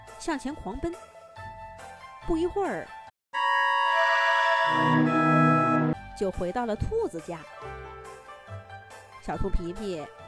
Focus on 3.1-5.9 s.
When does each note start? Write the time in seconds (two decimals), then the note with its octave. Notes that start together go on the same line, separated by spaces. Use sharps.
3.34 C#5 A#5 B5
3.82 E5 D6 F#6
4.22 E5 G#6 A6
4.63 B2 D#3
5.06 E5 G#5